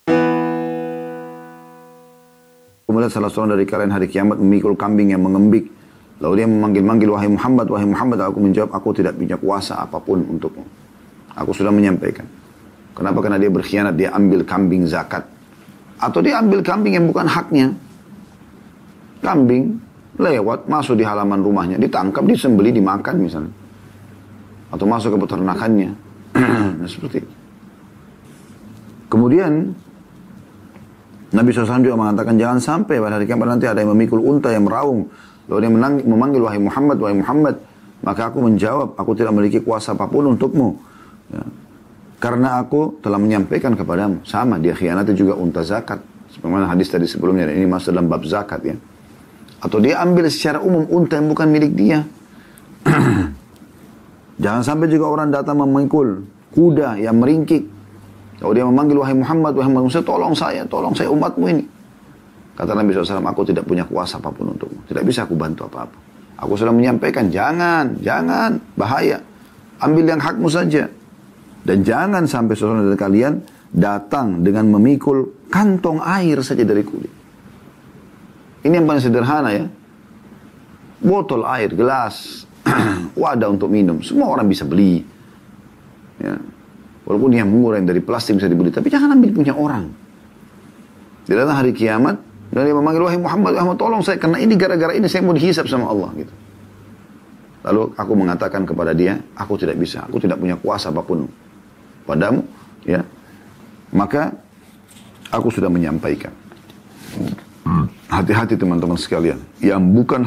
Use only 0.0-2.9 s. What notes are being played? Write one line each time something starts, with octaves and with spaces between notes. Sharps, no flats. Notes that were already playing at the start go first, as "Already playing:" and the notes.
E3 B3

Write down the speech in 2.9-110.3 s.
melihat salah seorang dari kalian hari kiamat memikul kambing yang mengembik. Lalu dia memanggil-manggil wahai Muhammad, wahai Muhammad. Aku menjawab aku tidak punya kuasa apa pun untukmu. Aku sudah menyampaikan. Kenapa? Karena dia berkhianat, dia ambil kambing zakat. Atau dia ambil kambing yang bukan haknya. Kambing lewat, masuk di halaman rumahnya, ditangkap, disembeli, dimakan misalnya. Atau masuk ke peternakannya. nah, seperti itu. Kemudian Nabi SAW juga mengatakan jangan sampai pada hari kiamat nanti ada yang memikul unta yang meraung. Lalu dia menang, memanggil wahai Muhammad, wahai Muhammad. Maka aku menjawab, aku tidak memiliki kuasa apa pun untukmu. Ya. Karena aku telah menyampaikan kepadamu. Sama, dia khianati juga unta zakat. Sebagaimana hadis tadi sebelumnya, ini masuk dalam bab zakat ya. Atau dia ambil secara umum unta yang bukan milik dia. Jangan sampai juga orang datang memikul kuda yang meringkik. Kalau dia memanggil, wahai Muhammad, wahai Muhammad, tolong saya, tolong saya umatmu ini. Kata Nabi SAW, aku tidak punya kuasa apa pun untukmu. Tidak bisa aku bantu apa-apa. Aku sudah menyampaikan, jangan, jangan, bahaya. Ambil yang hakmu saja. Dan jangan sampai seseorang dari kalian datang dengan memikul kantong air saja dari kulit. Ini yang paling sederhana ya. Botol air, gelas, wadah untuk minum. Semua orang bisa beli. Ya. Walaupun yang murah yang dari plastik bisa dibeli. Tapi jangan ambil punya orang. Di datang hari kiamat, dan dia memanggil, wahai Muhammad, Muhammad tolong saya. Karena ini gara-gara ini saya mau dihisap sama Allah. Gitu. Lalu aku mengatakan kepada dia, aku tidak bisa. Aku tidak punya kuasa apa pun padamu, ya, maka aku sudah menyampaikan. Hati-hati teman-teman sekalian. Yang bukan